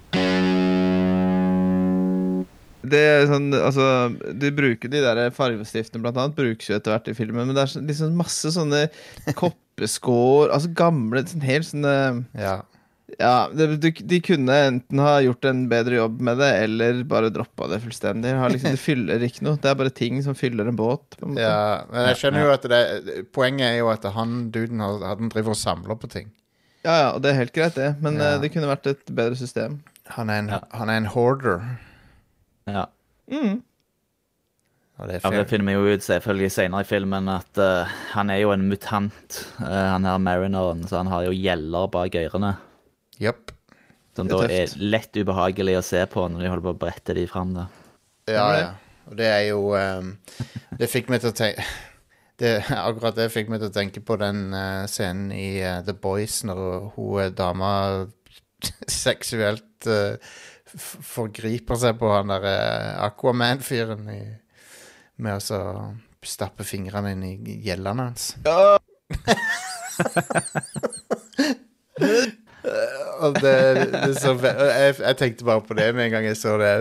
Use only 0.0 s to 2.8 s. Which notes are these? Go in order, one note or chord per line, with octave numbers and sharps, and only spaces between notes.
F#3 C#4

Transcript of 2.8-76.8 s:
Det er sånn, altså De bruker de der fargestiftene blant annet Brukes jo etter hvert i filmen Men det er liksom masse sånne koppeskår Altså gamle, sånn helt sånne Ja. Ja, det, de, de kunne enten ha gjort en bedre jobb med det Eller bare droppa det fullstendig har liksom, Det fyller ikke noe Det er bare ting som fyller en båt på en måte. Ja, men jeg skjønner jo at det Poenget er jo at han duden har- han driver og samler på ting. ja, ja, og det er helt greit det Men Ja. eh, det kunne vært et bedre system Han er en, Ja. han er en hoarder. Ja. Mm. det er Ja, det finner vi jo ut selvfølgelig senere i filmen at uh, han er jo en mutant, uh, han her marineren, så han har jo gjeller bak ørene. Japp. Som Det da er lett ubehagelig å se på når de holder på å brette de fram. da. Ja, ja. Og det er jo um, Det fikk meg til å tenke det, Akkurat det fikk meg til å tenke på den uh, scenen i uh, The Boys når hun eh, dama seksuelt uh, forgriper seg på han der eh, Aquaman-fyren med å så stappe fingrene inn i gjellene hans. Og det, det så jeg, jeg tenkte bare på det med en gang jeg så det.